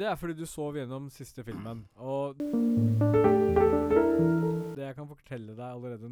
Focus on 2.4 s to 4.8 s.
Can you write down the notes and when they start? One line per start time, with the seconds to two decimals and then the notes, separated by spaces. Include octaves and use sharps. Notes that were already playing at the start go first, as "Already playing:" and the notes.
Already playing: D4
2.53 A#3
2.77 A2
3.01 D4
3.14 A4
3.24 A3 G4
3.49 E2
3.56 G4
3.60 A4
3.73 D4
3.91 A4
3.96 E4 A#4
4.19 E3
4.43 A4